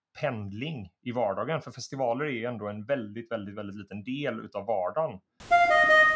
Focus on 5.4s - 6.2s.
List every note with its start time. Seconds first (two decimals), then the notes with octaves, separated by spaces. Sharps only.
5.51 F5
5.70 D#5
5.89 D#5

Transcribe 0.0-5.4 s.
pendling i vardagen. För festivaler är ändå en väldigt, väldigt, väldigt liten del utav vardagen.